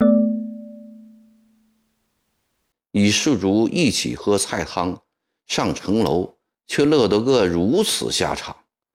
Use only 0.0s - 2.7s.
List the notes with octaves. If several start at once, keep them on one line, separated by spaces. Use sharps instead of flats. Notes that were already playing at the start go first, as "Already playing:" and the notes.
A3 B3 D5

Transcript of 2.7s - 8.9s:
与士卒一起喝菜汤，上城楼，却乐得个如此下场。”